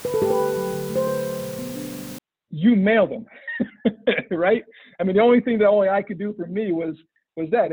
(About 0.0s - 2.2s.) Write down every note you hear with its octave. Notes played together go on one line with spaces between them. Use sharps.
D3 B4
A4
A3 G4
B4
D3
F#3
D3
A3
C5
D3 B4
F#3
B2
B3
D4
G3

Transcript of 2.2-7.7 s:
You mail them, right? I mean, the only thing that only I could do for me was was that.